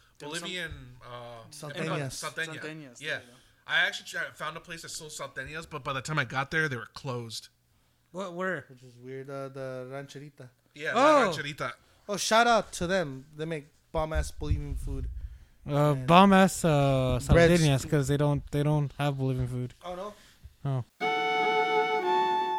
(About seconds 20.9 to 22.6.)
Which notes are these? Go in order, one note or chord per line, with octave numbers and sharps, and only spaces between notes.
A4 F#5
F#4 A5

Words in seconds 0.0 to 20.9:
Bolivian uh, Salteñas. Salteña. Salteñas, Yeah, there you go. I actually tried, found a place that sold salteñas, but by the time I got there, they were closed. What were? which is weird. Uh, the rancherita. Yeah, Oh. La Rancherita. Oh, shout out to them. They make bomb ass Bolivian food. Uh, Man. bomb ass uh, Breads. Because they don't they don't have Bolivian food. Oh no. Oh.